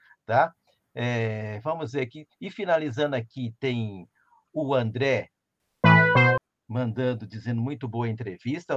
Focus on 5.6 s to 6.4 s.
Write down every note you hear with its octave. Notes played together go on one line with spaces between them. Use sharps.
A2 E3 B4
B2 C5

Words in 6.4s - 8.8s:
mandando, dizendo muito boa entrevista.